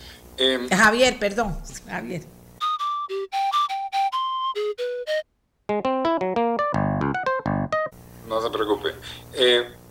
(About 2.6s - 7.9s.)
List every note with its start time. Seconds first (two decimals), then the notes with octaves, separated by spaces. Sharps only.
2.61 D#6
2.79 D6
3.09 G4
3.32 G5
3.52 D6
3.69 G5
3.92 G5
4.12 C6
4.55 G#4
4.78 B4
5.07 D#5
5.69 G#3
5.85 C4
6.05 E4
6.21 F#3
6.36 A#3
6.59 D5
6.74 G1
7.01 C#2
7.14 F#5
7.26 C5
7.46 G1
7.72 D#5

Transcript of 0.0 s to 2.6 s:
Em, Javier, perdón. Javier.